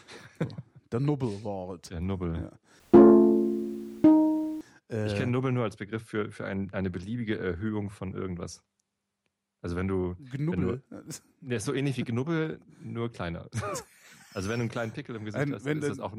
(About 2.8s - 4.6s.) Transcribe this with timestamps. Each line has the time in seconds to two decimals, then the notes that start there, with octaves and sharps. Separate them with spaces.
2.94 A3 C#4 F4
4.04 D#4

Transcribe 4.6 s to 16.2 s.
Ich Äh, kenne Nubbel nur als Begriff für, für ein, eine beliebige Erhöhung von irgendwas. Also wenn du. Genubbel. Wenn du der ist so ähnlich wie Knubbel, nur kleiner. Also wenn du einen kleinen Pickel im Gesicht Ein- hast, wenn ist das auch ein